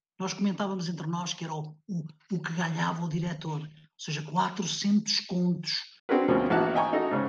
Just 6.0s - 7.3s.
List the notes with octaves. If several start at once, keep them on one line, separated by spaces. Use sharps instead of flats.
C4 D4 F#4 G#4 A#4 B4
D2 B2 F3 A#3 C4 C#4
A#1 E3 F#4 A5 F#6
D#5 E5 G5 G#5 A#5 C#6
D#4 F#4 A4 D#5
G#2 C#3 C#4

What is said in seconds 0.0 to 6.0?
Nós comentávamos entre nós que era o, o, o que ganhava o diretor, ou seja, 400 contos